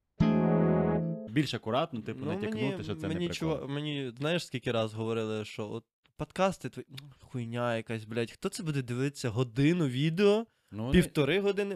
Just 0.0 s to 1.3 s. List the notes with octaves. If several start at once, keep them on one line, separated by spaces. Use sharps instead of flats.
E2 E3 F#3 G#3 A3 D4 G#4 C5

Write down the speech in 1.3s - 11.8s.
Більш акуратно, типу, натякнути, що це Ну, мені, не прикол. чува- мені, знаєш, скільки раз говорили, що от подкасти твої, ну, хуйня якась, блядь, хто це буде дивитися годину відео, Ну, півтори години,